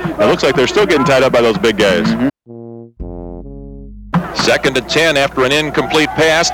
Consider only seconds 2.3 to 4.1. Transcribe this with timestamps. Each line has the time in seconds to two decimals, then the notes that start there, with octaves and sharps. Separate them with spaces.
2.47 A#2
3.00 G1 F2 G#3
3.43 C#3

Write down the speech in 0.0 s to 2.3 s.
It looks like they're still getting tied up by those big guys.